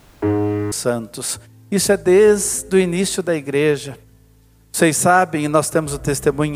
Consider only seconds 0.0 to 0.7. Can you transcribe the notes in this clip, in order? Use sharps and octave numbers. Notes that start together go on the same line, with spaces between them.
G#2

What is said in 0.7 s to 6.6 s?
santos? Isso é desde o início da igreja. Vocês sabem, nós temos o testemunho